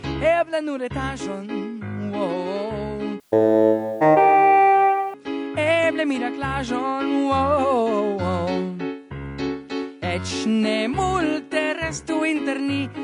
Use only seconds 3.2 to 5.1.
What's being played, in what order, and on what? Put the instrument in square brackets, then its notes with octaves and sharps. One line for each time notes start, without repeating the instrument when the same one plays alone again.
[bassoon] A2
D#3
G4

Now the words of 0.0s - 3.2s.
eble nur etajon wow